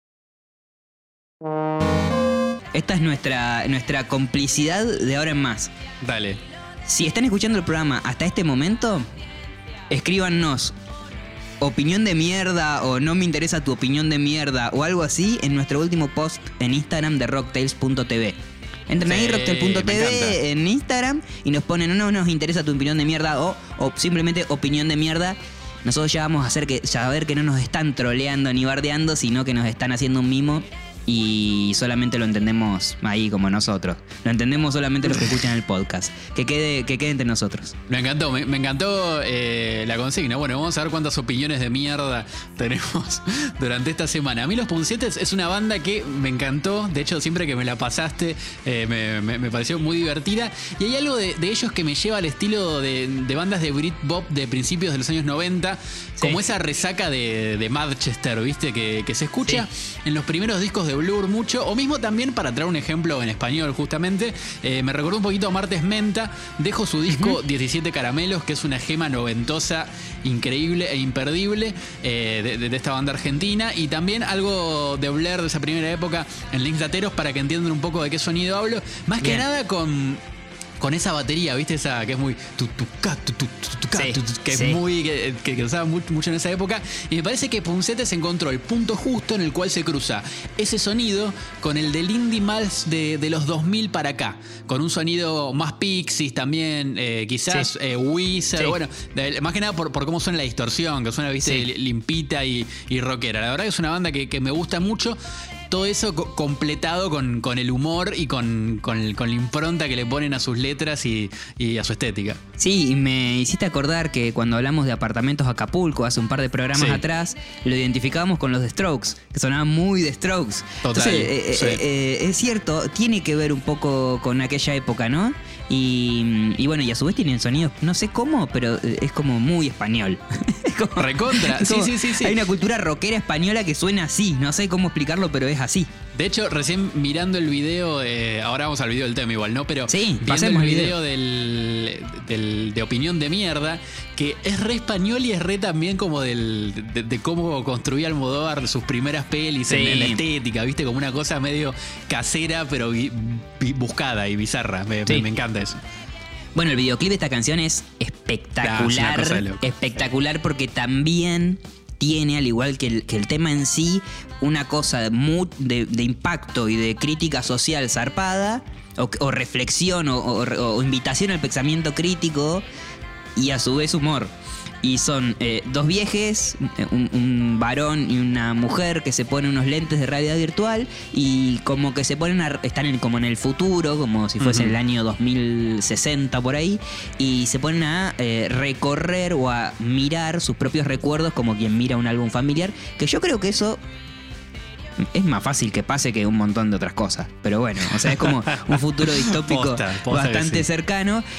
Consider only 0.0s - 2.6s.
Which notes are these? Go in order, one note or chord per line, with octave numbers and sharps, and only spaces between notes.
D#3
F2 E3 G#3
A#3 C5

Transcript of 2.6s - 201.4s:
Esta es nuestra, nuestra complicidad de ahora en más. Dale. Si están escuchando el programa hasta este momento, escríbanos opinión de mierda o no me interesa tu opinión de mierda o algo así en nuestro último post en Instagram de rocktails.tv. Entren ahí, Sí, rocktails.tv en Instagram y nos ponen no nos interesa tu opinión de mierda o, o simplemente opinión de mierda. Nosotros ya vamos a hacer que, saber que no nos están troleando ni bardeando, sino que nos están haciendo un mimo y solamente lo entendemos ahí como nosotros. Lo entendemos solamente los que escuchan el podcast. Que quede, que quede entre nosotros. Me encantó, me, me encantó eh, la consigna. Bueno, vamos a ver cuántas opiniones de mierda tenemos durante esta semana. A mí Los Puncetes es una banda que me encantó. De hecho, siempre que me la pasaste eh, me, me- me pareció muy divertida. Y hay algo de, de ellos que me lleva al estilo de, de bandas de Britpop de principios de los años 90. Como esa resaca de, de Manchester, ¿viste? Que, que se escucha en los primeros discos de Blur mucho. O mismo también, para traer un ejemplo en español justamente, eh, me recordó un poquito a Martes Menta. Dejo su disco 17 Caramelos, que es una gema noventosa, increíble e imperdible eh, de, esta banda argentina. Y también algo de Blair de esa primera época en Links Dateros para que entiendan un poco de qué sonido hablo. Más que nada con con esa batería, ¿viste? Esa que es muy. que es muy. que, que, que usaba mucho, en esa época. Y me parece que Puncetes encontró el punto justo en el cual se cruza ese sonido con el del indie más de, de los 2000 para acá. Con un sonido más Pixies también, eh, quizás Sí. eh. Sí. Bueno, de- más que nada por, por cómo suena la distorsión, que suena, ¿viste? Sí. li- Limpita y, y rockera. La verdad que es una banda que, que me gusta mucho. Todo eso co- completado con, con el humor y con, con, la impronta que le ponen a sus letras y, y a su estética. Sí, y me hiciste acordar que cuando hablamos de apartamentos Acapulco hace un par de programas Sí. atrás, lo identificábamos con los de Strokes, que sonaban muy de Strokes. Total, Entonces, eh, sí. eh, eh, es cierto, tiene que ver un poco con aquella época, ¿no? Y, y bueno, y a su vez tienen sonidos, no sé cómo, pero eh, es como muy español. Es como- Recontra, sí, sí, sí, sí. Hay una cultura rockera española que suena así, no sé cómo explicarlo, pero es así. De hecho, recién mirando el video, eh, ahora vamos al video del tema igual, ¿no? Pero Sí, viendo el video, del, del- de opinión de mierda, que es re español y es re también como del, de, de cómo construía Almodóvar sus primeras pelis en, Sí. en la estética, ¿viste? Como una cosa medio casera, pero bi- bi- buscada y bizarra. Me, Sí. me- me encanta eso. Bueno, el videoclip de esta canción es es espectacular. espectacular porque también tiene, al igual que el, que el tema en sí, una cosa de, de- impacto y de crítica social zarpada, o, reflexión, o invitación al pensamiento crítico. y a su vez humor. Y son eh, dos viejes, eh, un, un varón y una mujer que se ponen unos lentes de realidad virtual y como que se ponen a, están en- como en el futuro, como si fuese el año 2060 por ahí, y se ponen a eh, recorrer o a mirar sus propios recuerdos como quien mira un álbum familiar, que yo creo que eso es más fácil que pase que un montón de otras cosas. Pero bueno, o sea, es como un futuro distópico Posta, posta que bastante sí. cercano.